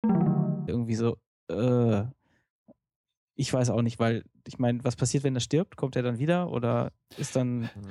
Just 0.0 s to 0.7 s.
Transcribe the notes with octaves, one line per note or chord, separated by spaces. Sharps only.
A3
F#3
D#3
F3
D3